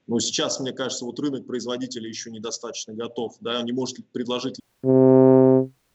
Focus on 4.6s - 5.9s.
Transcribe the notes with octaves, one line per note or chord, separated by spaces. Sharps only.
C3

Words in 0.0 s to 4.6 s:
Но сейчас, мне кажется, вот рынок производителей еще недостаточно готов, да, он не может предложить